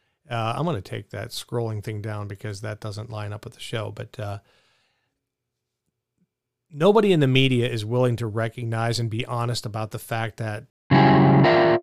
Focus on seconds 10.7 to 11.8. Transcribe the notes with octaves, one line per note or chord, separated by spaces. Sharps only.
C#3 F#3 G3 E4 G#4
F4 A#4 D5 E5